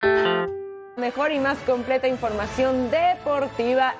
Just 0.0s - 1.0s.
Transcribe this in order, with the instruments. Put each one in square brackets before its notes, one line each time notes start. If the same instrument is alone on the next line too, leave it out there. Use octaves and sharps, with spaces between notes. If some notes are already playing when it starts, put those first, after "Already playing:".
[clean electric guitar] A3 [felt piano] G4
[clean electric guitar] F3